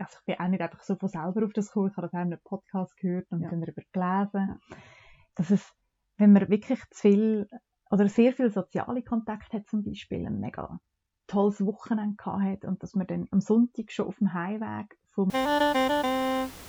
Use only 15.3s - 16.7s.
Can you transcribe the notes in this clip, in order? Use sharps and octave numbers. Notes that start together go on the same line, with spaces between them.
C4
D4
D4
C4
D4
C4